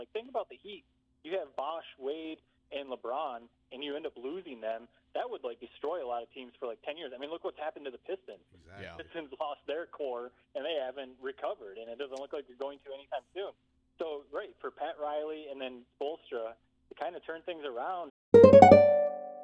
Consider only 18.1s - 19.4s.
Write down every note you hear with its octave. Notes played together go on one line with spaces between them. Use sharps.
A#4
C5
C#5
F#5
D5